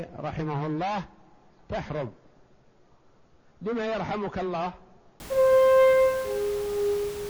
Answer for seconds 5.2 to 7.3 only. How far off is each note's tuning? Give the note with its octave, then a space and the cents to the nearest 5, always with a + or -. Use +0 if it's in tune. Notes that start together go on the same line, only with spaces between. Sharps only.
C5 +5
G#4 -25